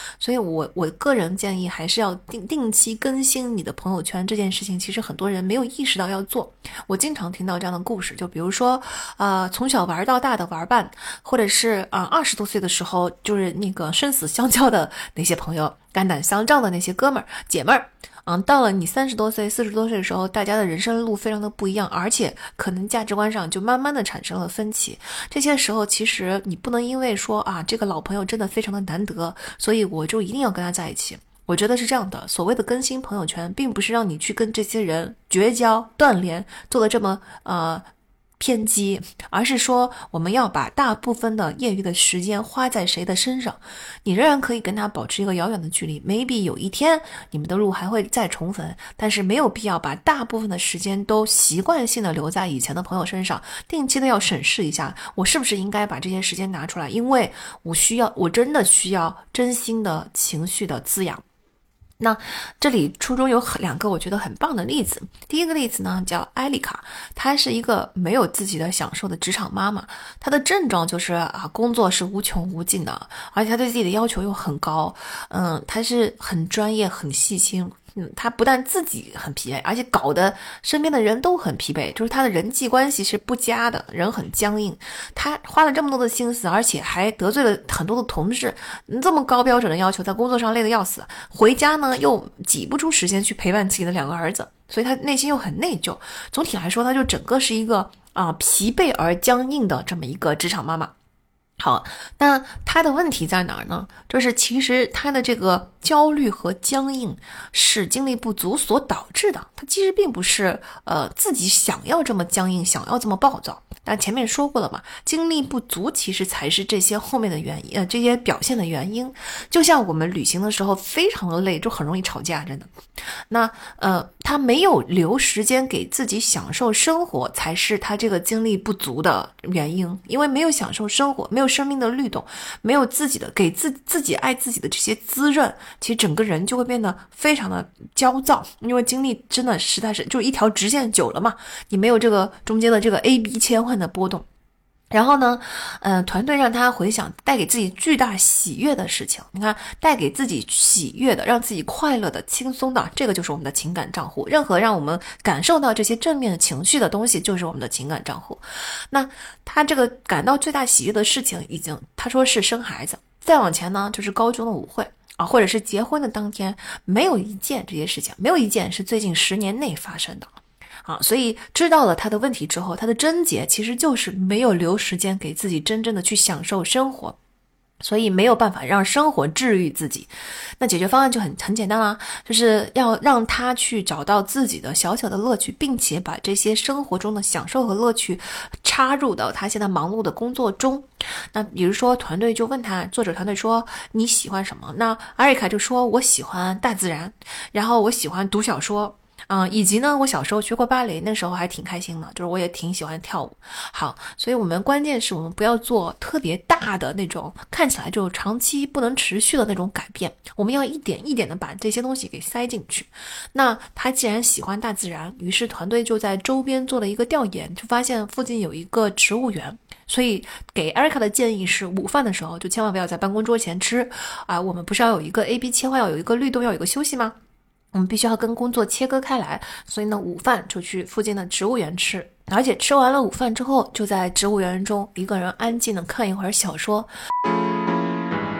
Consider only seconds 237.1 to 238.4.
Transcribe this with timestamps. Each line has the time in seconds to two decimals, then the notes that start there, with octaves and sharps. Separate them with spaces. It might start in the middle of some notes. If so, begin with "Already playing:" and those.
Already playing: B5
237.24 F3 A3 C#4 F4 G#4
237.67 F3 A#3 C#4 E4 G#4 B5
238.11 A1 G2 E3 G#3